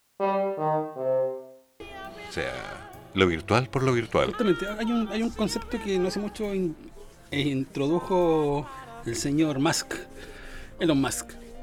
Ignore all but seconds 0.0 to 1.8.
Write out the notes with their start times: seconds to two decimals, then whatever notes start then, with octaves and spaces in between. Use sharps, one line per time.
0.20 G3
0.58 D#3
0.96 C3